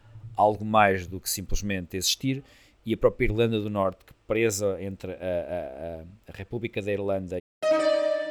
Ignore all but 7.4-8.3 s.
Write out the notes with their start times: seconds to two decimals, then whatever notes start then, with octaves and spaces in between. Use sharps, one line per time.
7.62 D#5
7.71 D#4
7.79 D5